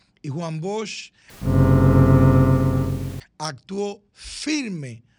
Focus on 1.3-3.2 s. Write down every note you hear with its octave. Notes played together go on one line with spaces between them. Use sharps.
F#1 C3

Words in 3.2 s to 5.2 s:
actuó firme